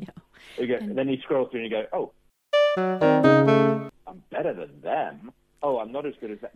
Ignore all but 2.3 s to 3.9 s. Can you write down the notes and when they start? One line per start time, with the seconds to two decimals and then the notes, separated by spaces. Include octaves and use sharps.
2.53 D5
2.77 F#3
3.01 D#3 C4 D5
3.24 C#3 D#4
3.47 A3